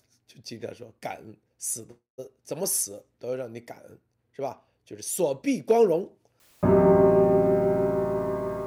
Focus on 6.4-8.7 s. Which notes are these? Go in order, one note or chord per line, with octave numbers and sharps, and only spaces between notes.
A1 F#2 C3